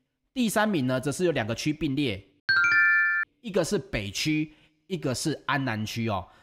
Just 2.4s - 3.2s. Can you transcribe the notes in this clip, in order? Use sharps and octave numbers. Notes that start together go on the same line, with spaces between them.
G6
F6
D7
A6